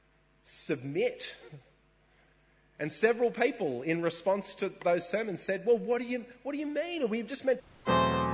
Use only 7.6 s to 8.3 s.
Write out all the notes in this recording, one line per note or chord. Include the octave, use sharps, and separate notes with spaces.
E2 B2 F#3 A3 C4 C5